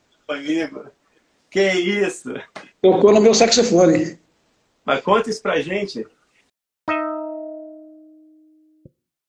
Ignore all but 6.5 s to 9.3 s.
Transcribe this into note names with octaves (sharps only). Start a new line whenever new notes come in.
D#4 D#5 E5